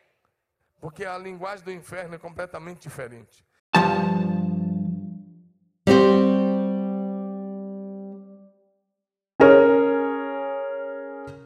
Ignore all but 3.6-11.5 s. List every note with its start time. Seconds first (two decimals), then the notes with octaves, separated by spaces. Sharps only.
3.75 G2 F3 A5
5.87 G3 C4 F#4 C5
9.40 C#4 G#4 A#4 C#5